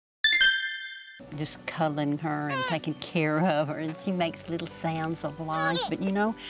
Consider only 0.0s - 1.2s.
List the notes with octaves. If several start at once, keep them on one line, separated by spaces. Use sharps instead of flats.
A6
C7
G6